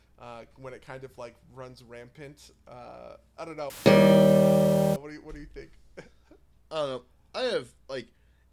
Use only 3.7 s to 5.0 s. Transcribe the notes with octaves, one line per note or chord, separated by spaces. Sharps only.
D#2 G3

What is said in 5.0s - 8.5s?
What do you what do you think? I don't know. I have like